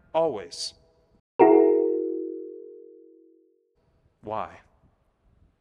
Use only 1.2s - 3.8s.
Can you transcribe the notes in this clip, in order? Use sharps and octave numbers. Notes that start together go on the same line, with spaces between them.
E4 F#4 G#4 A#4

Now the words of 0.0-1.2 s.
Always.